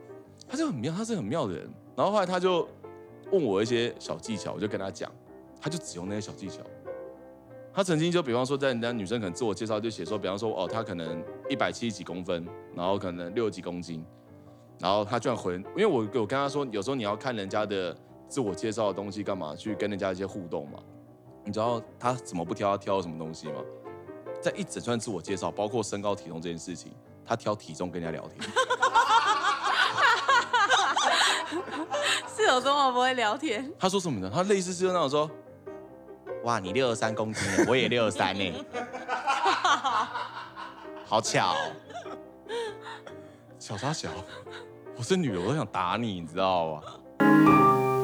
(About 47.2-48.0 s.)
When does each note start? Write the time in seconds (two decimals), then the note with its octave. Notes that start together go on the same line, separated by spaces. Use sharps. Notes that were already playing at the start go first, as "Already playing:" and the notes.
Already playing: D#3 G#3 C#4
47.46 C3 D6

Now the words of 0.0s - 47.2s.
他就很妙，他是很妙的人。然后后来他就问我一些小技巧，我就跟他讲，他就只用那些小技巧。他曾经就比方说，在人家女生可能自我介绍就写说，比方说哦，他可能一百七十几公分，然后可能六十几公斤，然后他居然回，因为我我跟他说，有时候你要看人家的自我介绍的东西干嘛，去跟人家一些互动嘛。你知道他怎么不挑？他挑什么东西吗？在一整串自我介绍，包括身高体重这件事情，他挑体重跟人家聊天。是有多么不会聊天？他说什么呢？他类似是那种说，哇，你六十三公斤，我也六十三呢，好巧哦、小啥小？我是女的，我都想打你，你知道吗？